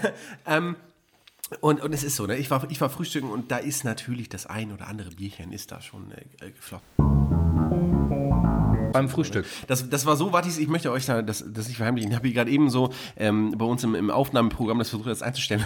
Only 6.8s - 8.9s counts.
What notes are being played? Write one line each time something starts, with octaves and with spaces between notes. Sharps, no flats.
C#2
E2
D#2
F3
C#2
C#3
A#1
A1
G#1
A2